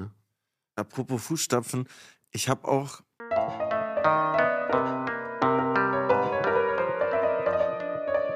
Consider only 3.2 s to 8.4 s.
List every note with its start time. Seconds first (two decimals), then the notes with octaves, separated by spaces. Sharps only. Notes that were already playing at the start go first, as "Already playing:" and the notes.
Already playing: A#3
3.31 E5
3.36 A2 F5
3.60 D#5
3.71 A3 E5
3.97 D5
4.04 D#3 D#5
4.34 E5
4.39 B3 D#5
4.69 A#4
4.73 C3 B4
5.07 A#3
5.42 C3 A#4
5.59 A#4
5.76 G3
5.93 C#5
6.09 G#2 B4
6.32 C#5
6.44 G3 A#4
6.56 B4
6.68 C#5
6.78 F3 C5
7.01 D5
7.11 C4 E5
7.23 D#5
7.46 F3 D5
7.53 D#5
7.60 D5
7.80 D4
8.08 C#5
8.14 D5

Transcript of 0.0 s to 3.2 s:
Ja? Apropos Fußstapfen, ich habe auch